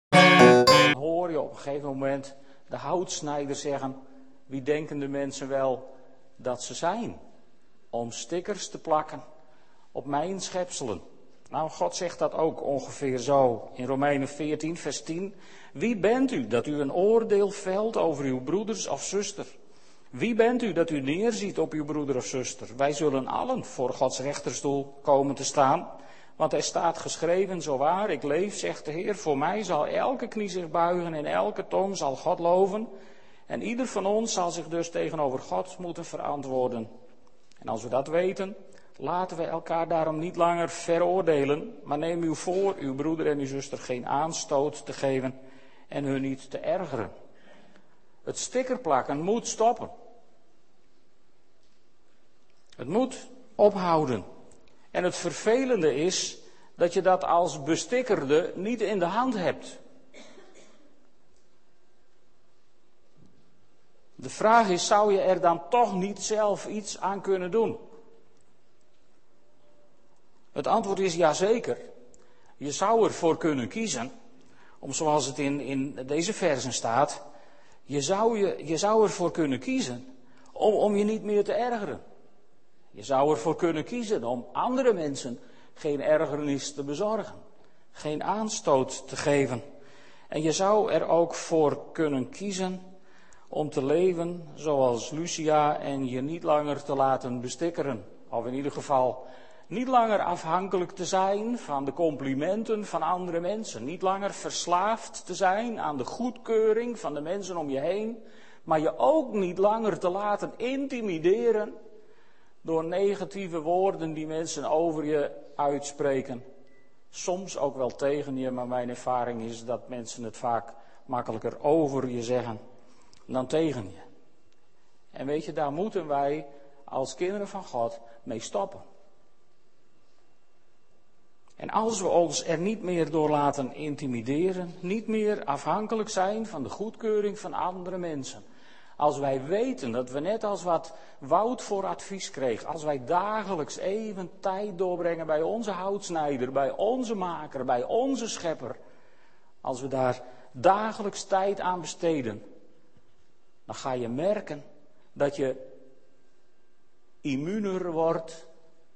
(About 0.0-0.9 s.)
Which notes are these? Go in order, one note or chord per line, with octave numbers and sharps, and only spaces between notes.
D3 F3 C#5
B2
B2 D3 C5